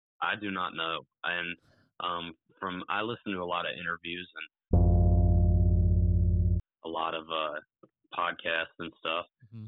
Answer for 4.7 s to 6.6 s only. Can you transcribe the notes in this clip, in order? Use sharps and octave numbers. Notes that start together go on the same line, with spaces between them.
G#1 F2